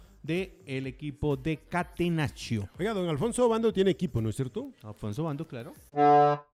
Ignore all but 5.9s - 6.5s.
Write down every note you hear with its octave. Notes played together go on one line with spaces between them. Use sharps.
D3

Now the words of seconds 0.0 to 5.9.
del equipo de Catenaccio. Oiga, don Alfonso Bando tiene equipo, ¿no es cierto? Alfonso Bando, claro.